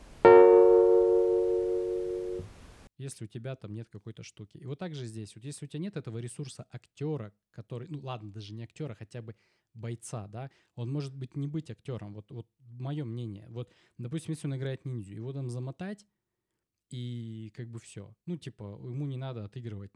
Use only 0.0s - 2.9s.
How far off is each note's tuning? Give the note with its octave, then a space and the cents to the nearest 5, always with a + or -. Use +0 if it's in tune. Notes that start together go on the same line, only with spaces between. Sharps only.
F#4 -35 A#4 -30 C#5 +0